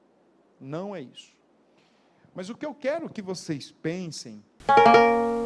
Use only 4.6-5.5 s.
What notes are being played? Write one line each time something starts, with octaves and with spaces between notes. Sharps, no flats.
C#4
A#4
A#3
A#4